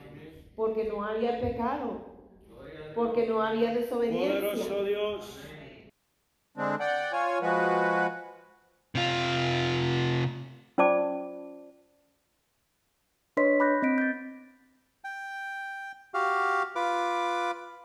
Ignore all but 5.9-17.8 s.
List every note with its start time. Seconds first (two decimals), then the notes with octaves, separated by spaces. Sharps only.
6.57 D3 G#3 C4 D4
6.80 D5 F#5 G5
7.12 F4 C#5 G#5
7.42 F3 G#3 F#4 B4
8.95 C3 F4
10.78 C#4 F4 C5 D5 A5 D6
13.37 D4 B4 C#5 D#5 C6 B6
13.60 B5 D6 F#6 G6 A#6
13.82 C4 D#5 B6 D7
13.98 G6 A6
15.04 G5
16.14 F#4 G4 F5
16.76 F4 B4 D6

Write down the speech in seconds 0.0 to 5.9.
porque no había pecado, porque no había desobediencia. Poderoso Dios.